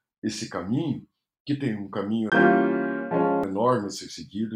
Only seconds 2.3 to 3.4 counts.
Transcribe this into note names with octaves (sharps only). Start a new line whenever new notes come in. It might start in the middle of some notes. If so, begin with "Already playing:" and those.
E3 G3 A#3 C#4 F4 G6
F3 G#3 C#4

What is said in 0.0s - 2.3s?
esse caminho que tem um caminho